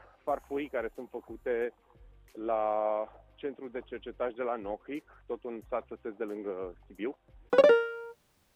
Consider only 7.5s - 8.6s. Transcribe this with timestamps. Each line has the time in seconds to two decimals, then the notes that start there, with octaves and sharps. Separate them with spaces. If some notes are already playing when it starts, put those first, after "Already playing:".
7.53 B4
7.58 C#5
7.64 D5
7.69 A#4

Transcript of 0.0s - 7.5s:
farfurii care sunt făcute la centrul de cercetaj de la Nohric, tot un sat sătesc de lângă Sibiu,